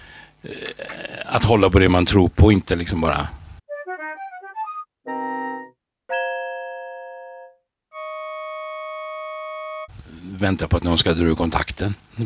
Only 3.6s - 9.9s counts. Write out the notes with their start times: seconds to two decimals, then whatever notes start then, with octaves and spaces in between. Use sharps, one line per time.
3.69 D5
3.85 F#4
3.97 D#4
4.16 G5
4.30 F#5
4.41 G4
4.53 A5
4.65 D#6
5.06 B2 D#3 C4 A#5
6.09 C5 F5 A#5 G#6 E7 G7
7.93 D#5 C#6